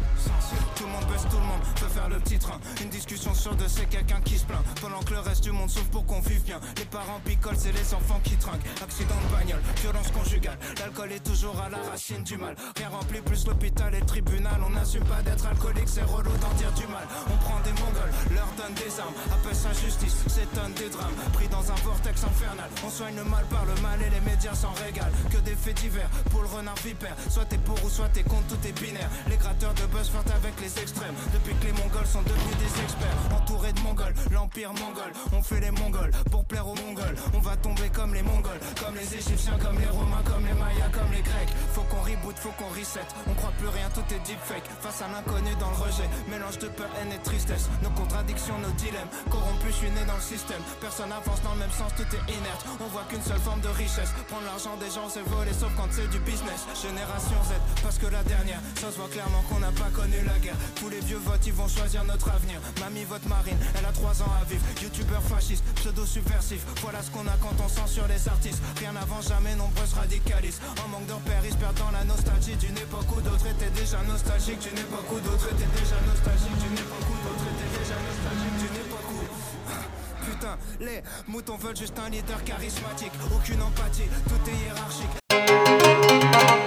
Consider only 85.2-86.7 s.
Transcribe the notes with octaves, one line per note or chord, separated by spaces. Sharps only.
G#3 C4
C#3 C4
G#3 C4
F4
C#3 D#4
G#3
C4
C#3
A#3
G#3 C4
A#3